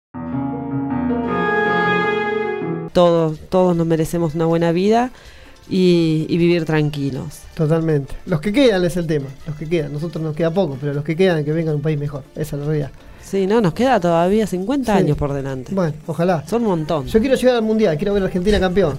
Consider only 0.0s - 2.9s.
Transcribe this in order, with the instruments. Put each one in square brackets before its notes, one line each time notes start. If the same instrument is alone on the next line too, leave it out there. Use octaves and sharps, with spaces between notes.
[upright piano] E2
C#3
A#3
C#3
E2
A#3
[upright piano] F3 [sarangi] G#4
[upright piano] A3
F3
F3
A3
A3
F#4
E3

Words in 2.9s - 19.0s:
Todos, todos nos merecemos una buena vida y, y vivir tranquilos. Totalmente. Los que quedan es el tema. Los que quedan. Nosotros nos queda poco, pero los que quedan que vengan a un país mejor. Esa es la realidad. Sí, no, nos queda todavía 50 Sí. años por delante. Bueno, ojalá. Son un montón. Yo quiero llegar al mundial, quiero ver a Argentina campeón.